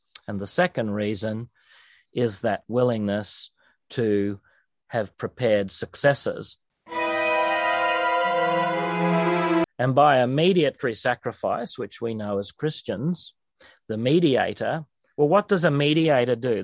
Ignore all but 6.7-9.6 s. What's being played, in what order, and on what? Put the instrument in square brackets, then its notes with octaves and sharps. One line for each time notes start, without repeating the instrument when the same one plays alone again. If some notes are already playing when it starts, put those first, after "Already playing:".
[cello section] E4 B4 D#5 [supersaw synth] G5
[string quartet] C5 F5 B5 [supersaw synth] F6
[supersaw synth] E3 B4 [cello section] F#3
[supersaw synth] F3 E4 [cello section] G#4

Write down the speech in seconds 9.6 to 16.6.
And by a mediatory sacrifice, which we know as Christians, the mediator, well, what does a mediator do?